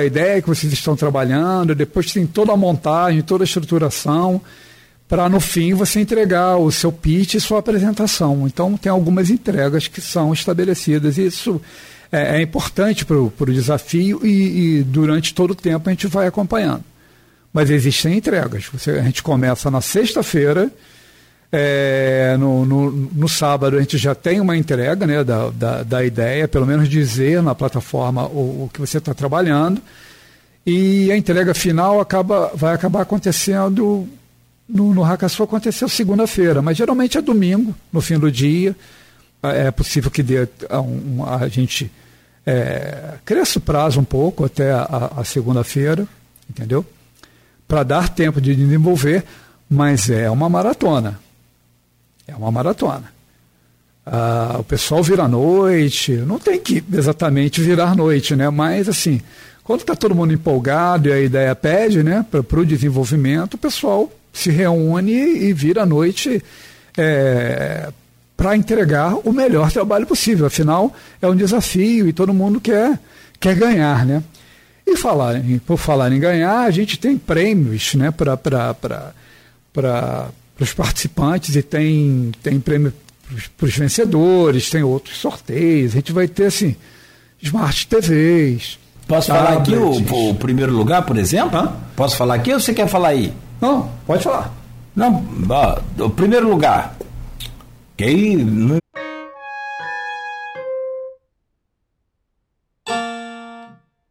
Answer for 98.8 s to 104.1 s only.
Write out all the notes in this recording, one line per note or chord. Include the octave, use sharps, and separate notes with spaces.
D#4 C#5 A#6
G#5
B4 G#6 A6
C5
A#3 A#4 A5